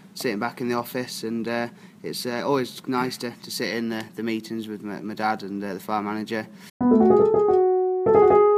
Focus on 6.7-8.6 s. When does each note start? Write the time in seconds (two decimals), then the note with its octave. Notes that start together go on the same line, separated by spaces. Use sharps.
6.81 B3
6.91 A3
7.00 F#4
7.10 G#4
7.19 A4
7.34 G#4
7.48 F#4
8.06 A4
8.15 G#4
8.22 F#4
8.30 G#4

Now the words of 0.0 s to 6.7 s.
sitting back in the office, and uh, it's uh, always nice to, to sit in the, the meetings with my, my dad and uh, the farm manager.